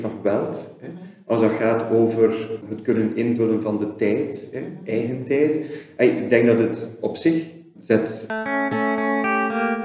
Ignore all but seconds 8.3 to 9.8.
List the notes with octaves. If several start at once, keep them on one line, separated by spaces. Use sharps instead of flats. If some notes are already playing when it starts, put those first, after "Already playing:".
Already playing: A3
C#4
A3 C#4 A4
C#4
G4
A#3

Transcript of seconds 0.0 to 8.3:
van geweld. Als dat gaat over het kunnen invullen van de tijd, eigen tijd. Ik denk dat het op zich zet